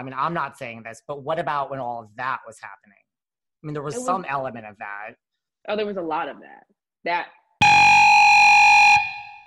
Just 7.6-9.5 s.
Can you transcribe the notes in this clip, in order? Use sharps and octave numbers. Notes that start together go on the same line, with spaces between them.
G5 G#5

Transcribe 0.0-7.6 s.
mean, I'm not saying this, but what about when all of that was happening? I mean, there was, was some element of that. Oh, there was a lot of that. That